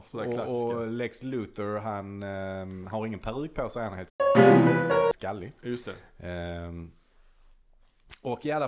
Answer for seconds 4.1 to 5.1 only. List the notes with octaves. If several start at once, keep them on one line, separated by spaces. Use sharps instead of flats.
C#5
C3 F3 G3 G#3 B3
E3
B4
A#4 C#5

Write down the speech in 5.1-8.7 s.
skallig. Just det. Ehm, och i alla